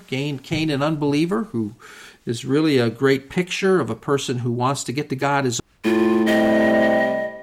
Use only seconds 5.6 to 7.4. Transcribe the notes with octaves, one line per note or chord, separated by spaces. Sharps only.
A2 F4
C3 G3 D#5